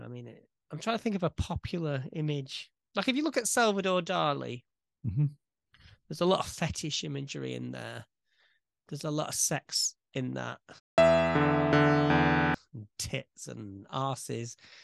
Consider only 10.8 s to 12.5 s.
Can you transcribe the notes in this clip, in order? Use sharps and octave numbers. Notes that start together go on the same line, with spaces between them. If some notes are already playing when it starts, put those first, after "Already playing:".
E2 E5
D3
D3
E2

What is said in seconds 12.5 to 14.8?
and tits and asses